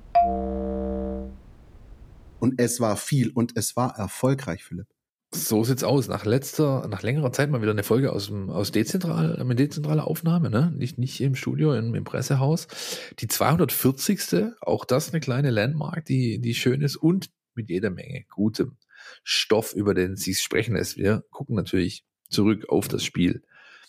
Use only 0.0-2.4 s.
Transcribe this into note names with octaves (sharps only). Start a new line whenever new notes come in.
C2 F5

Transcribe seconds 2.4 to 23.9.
Und es war viel und es war erfolgreich, Philipp. So sieht's aus. Nach letzter, nach längerer Zeit mal wieder eine Folge aus dem, aus dezentral, mit dezentraler Aufnahme, ne? Nicht, nicht im Studio, im, im Pressehaus. Die 240. Auch das eine kleine Landmark, die, die schön ist und mit jeder Menge gutem Stoff, über den sie sprechen lässt. Wir gucken natürlich zurück auf das Spiel.